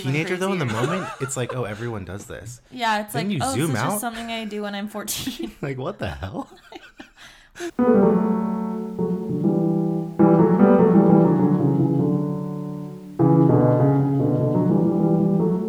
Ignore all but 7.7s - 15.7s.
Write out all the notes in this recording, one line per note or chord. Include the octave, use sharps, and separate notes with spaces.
B3
A3
G3
F#3 A3
F#3 A3
D3 F#3
E3 G3
E3 G3
F#3 A3
G3 B3
F#3 A3
E3 G3
E3 G3
D3 F#3
D3 F#3
C#3 E3
C#3 E3
D3 F#3
C#3 E3
B2 D3
C#3
C#3
B2 D3
B2 D3
D3 F#3
E3 G3
E3 G3
E3 G3
E3 G3
F#3 A3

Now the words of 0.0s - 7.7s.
even teenager though, in the moment, it's like, oh, everyone does this. Yeah, it's Then like you oh, zoom this is out. just something I do when I'm 14. Like what the hell? we